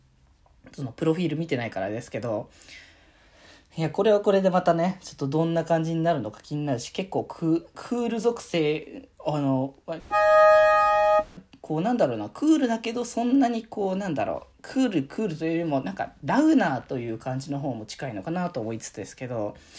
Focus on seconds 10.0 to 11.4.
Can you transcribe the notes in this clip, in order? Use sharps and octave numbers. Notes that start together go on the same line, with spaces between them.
D#5 G#5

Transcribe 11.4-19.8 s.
こうなんだろうな、クールだけどそんなにこうなんだろう、クールクールというよりもなんかラウナーという感じの方も近いのかなと思いつつですけど、